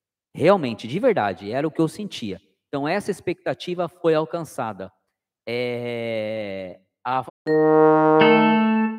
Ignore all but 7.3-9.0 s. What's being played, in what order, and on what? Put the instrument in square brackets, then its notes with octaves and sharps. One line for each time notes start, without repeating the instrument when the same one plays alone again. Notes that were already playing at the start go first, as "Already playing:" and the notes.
[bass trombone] D#3 [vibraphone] A#4
[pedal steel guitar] A3 A4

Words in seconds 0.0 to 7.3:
Realmente, de verdade, era o que eu sentia. Então, essa expectativa foi alcançada é, a,